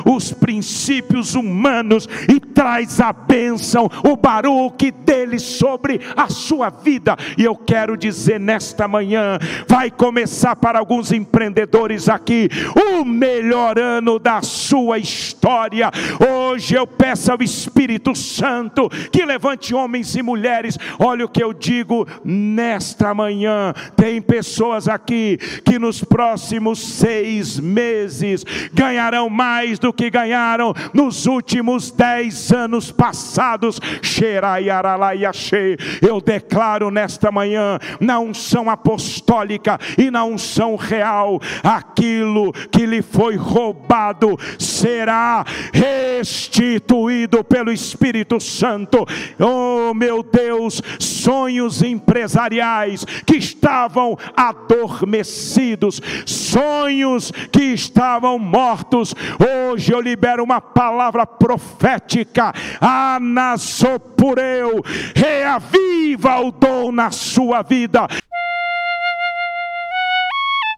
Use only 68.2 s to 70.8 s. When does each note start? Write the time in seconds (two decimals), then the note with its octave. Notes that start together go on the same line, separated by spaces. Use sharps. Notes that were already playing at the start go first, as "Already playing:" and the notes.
68.32 F5
69.91 F#5
70.31 C#6
70.62 A5